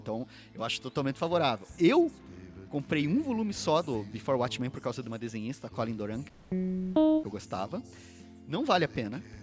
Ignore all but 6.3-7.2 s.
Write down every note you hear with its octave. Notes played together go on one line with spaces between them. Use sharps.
F#3
D#4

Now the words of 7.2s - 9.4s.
eu gostava. Não vale a pena.